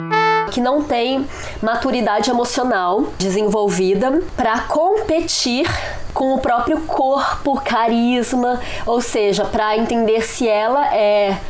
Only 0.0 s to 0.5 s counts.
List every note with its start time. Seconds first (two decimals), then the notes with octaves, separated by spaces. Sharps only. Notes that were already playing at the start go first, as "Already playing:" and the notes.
Already playing: E3
0.11 A4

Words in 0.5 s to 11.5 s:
que não tem maturidade emocional desenvolvida para competir com o próprio corpo, carisma, ou seja, para entender se ela é